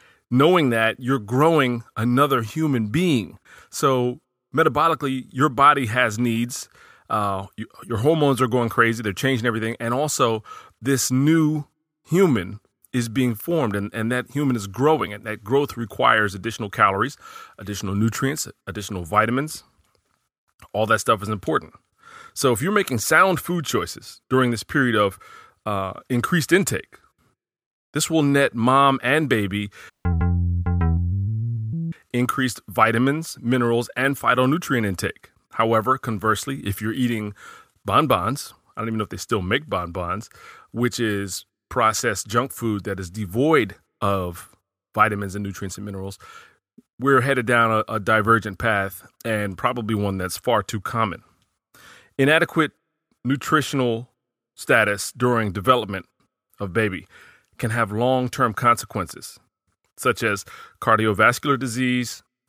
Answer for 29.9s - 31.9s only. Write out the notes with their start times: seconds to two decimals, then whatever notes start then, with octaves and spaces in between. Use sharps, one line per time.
30.05 F2
30.13 E2
30.21 F2
30.66 F2
30.81 E2
30.97 F2
31.12 G2
31.27 A2
31.42 A#2
31.57 A2
31.73 E3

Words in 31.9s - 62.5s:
increased vitamins, minerals, and phytonutrient intake. However, conversely, if you're eating bonbons, I don't even know if they still make bonbons, which is processed junk food that is devoid of vitamins and nutrients and minerals, we're headed down a, a divergent path and probably one that's far too common. Inadequate nutritional status during development of baby can have long term consequences, such as cardiovascular disease,